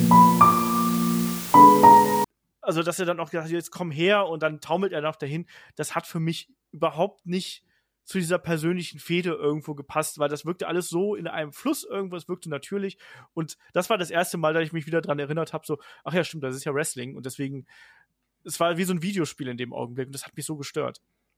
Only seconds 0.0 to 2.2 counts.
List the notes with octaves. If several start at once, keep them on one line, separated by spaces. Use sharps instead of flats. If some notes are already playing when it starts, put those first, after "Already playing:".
Already playing: A#2 F3 B3
B5
D6
D3 G#3 B3 B5
A#5